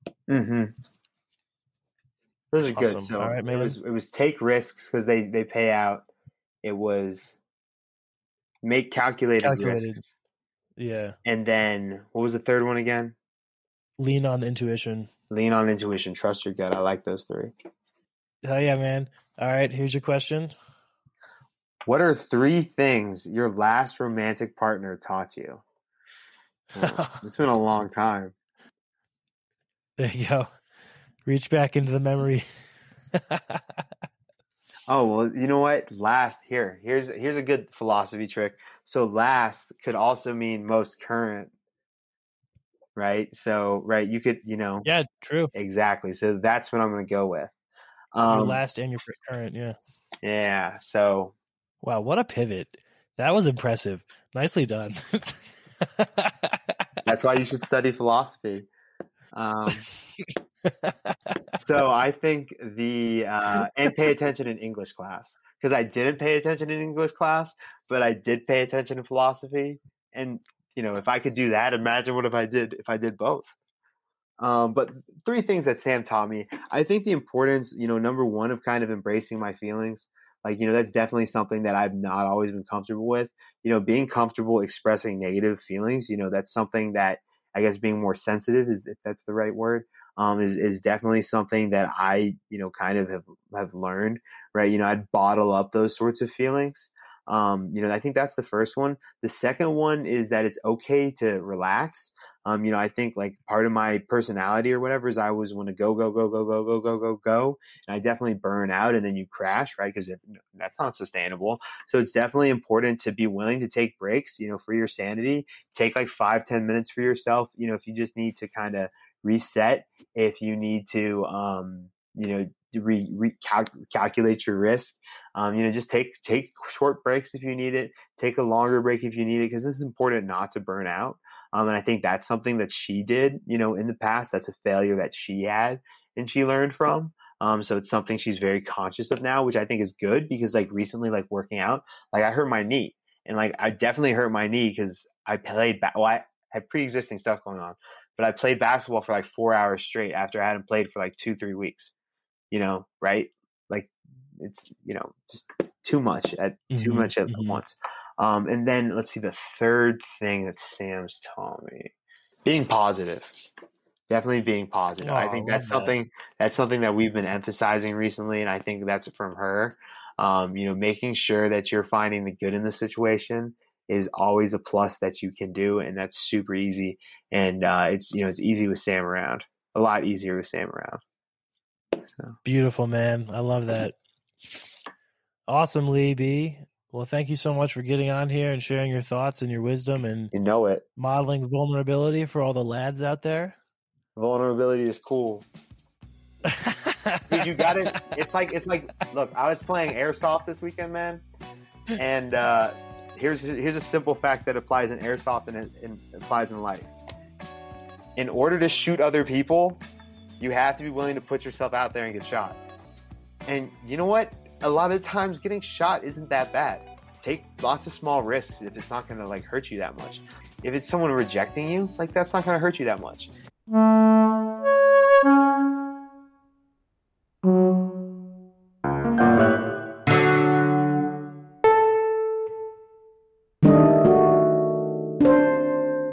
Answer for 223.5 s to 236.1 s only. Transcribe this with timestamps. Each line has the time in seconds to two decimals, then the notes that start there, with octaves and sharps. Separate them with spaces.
223.70 A3
224.61 C#5
225.24 C#4
227.44 F#3
228.84 C#2
229.05 A#3
229.18 G1 A#2 D5 F5 F#5 G6
229.37 A2 G4 C#5 E5 F#6
230.07 D3 F#3
231.64 A4
233.63 D#3 G3 A3 D4 D#5
234.05 A3 F#4
235.21 D4 C5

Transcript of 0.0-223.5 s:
Mm-hmm. Those are Awesome. good. So All right, it was it was take risks because they they pay out. It was make calculated, Calculated. risks, yeah and then what was the third one again? lean on the intuition Lean on intuition, trust your gut. I like those three. hell yeah man all right here's your question What are three things your last romantic partner taught you? Oh, it's been a long time. there you go reach back into the memory Oh well, you know what? Last here, here's here's a good philosophy trick. So last could also mean most current, right? So right, you could you know yeah true exactly. So that's what I'm going to go with. your Um, last and your current yeah yeah. So Wow, what a pivot. That was impressive. Nicely done. that's why you should study philosophy. Um, so I think the uh, and pay attention in English class because I didn't pay attention in English class, but I did pay attention in philosophy. And you know, if I could do that, imagine what if I did if I did both. Um, but three things that Sam taught me. I think the importance, you know, number one of kind of embracing my feelings. Like, you know, that's definitely something that I've not always been comfortable with. You know, being comfortable expressing negative feelings, you know, that's something that I guess being more sensitive is if that's the right word. Um, is, is definitely something that I, you know, kind of have, have learned, right? You know, I'd bottle up those sorts of feelings. Um, you know, I think that's the first one. The second one is that it's okay to relax. Um, you know, I think like part of my personality or whatever is I always want to go, go, go, go, go, go, go, go, go. And I definitely burn out and then you crash, right? Because that's not sustainable. So it's definitely important to be willing to take breaks, you know, for your sanity. Take like five, ten minutes for yourself. You know, if you just need to kind of reset, if you need to, um, you know, re, calculate your risk. Um, you know, just take take short breaks if you need it. Take a longer break if you need it, because it's important not to burn out. Um, and I think that's something that she did, you know, in the past. That's a failure that she had and she learned from. Um, so it's something she's very conscious of now, which I think is good because like recently, like working out, like I hurt my knee and like I definitely hurt my knee because I played, ba- well, I had pre-existing stuff going on, but I played basketball for like four hours straight after I hadn't played for like two, three weeks, you know, right? Like it's, you know, just too much at too Mhm, much at mhm. once. Um, and then let's see the third thing that Sam's taught me: being positive. Definitely being positive. Oh, I think I that's love that. something that's something that we've been emphasizing recently, and I think that's from her. Um, you know, making sure that you're finding the good in the situation is always a plus that you can do, and that's super easy. And uh, it's you know it's easy with Sam around. A lot easier with Sam around. So Beautiful, man. I love that. Awesome, Lee B. Well, thank you so much for getting on here and sharing your thoughts and your wisdom and You know it. modeling vulnerability for all the lads out there. Vulnerability is cool. Dude, you got it. It's like it's like. Look, I was playing airsoft this weekend, man, and uh, here's here's a simple fact that applies in airsoft and it, and applies in life. In order to shoot other people, you have to be willing to put yourself out there and get shot. And you know what? A lot of times, getting shot isn't that bad. Take lots of small risks if it's not going to like hurt you that much. If it's someone rejecting you, like that's not going to hurt you that much.